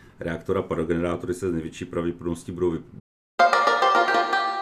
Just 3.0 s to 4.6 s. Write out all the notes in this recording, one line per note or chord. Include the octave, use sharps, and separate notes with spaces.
C5 F5
A#4 D5
A#4 D5
G4 C5
F4 A#4
G4
F4 A#4
G4